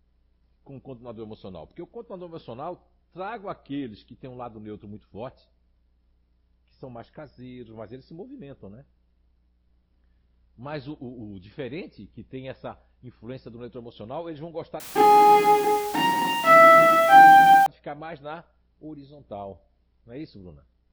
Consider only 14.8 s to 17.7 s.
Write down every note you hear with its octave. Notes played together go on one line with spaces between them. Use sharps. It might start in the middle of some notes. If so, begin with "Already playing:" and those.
G#4
A#5
E5
G5